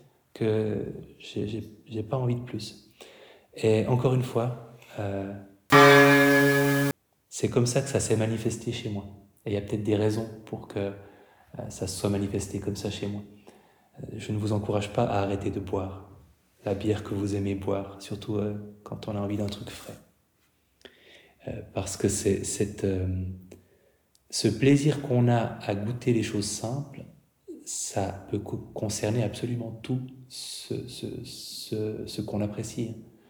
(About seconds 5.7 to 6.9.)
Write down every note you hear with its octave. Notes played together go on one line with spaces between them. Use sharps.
C#3